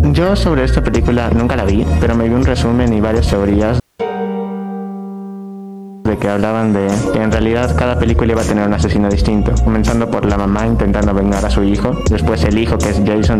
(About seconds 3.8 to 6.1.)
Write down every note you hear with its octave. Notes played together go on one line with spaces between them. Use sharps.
G3 G#4 A#4 F#5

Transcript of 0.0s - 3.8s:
Yo sobre esta película nunca la vi, pero me vi un resumen y varias teorías